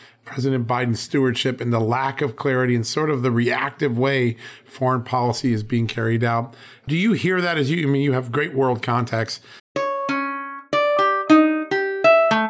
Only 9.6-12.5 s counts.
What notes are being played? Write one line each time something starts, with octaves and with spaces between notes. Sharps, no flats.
C#5
C#4
D5
G4
D#4
G4
E5
A3